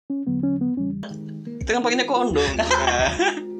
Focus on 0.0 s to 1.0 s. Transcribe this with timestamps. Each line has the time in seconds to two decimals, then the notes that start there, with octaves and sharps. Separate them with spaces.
0.10 C#4
0.27 E2 D3 F#3 B3
0.43 C#4
0.61 B3
0.77 E2 C#3 E3 G3 C#4